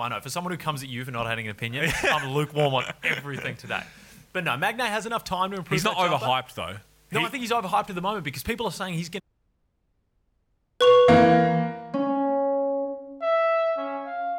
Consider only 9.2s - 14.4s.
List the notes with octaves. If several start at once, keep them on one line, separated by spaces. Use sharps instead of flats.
B4 C#6 F7
E3 A#3
C#4
E5
C#4
F5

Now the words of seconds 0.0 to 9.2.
I know. For someone who comes at you for not having an opinion, I'm lukewarm on everything today. But no, Magnay has enough time to improve. He's not overhyped though. No, He- I think he's overhyped at the moment because people are saying he's going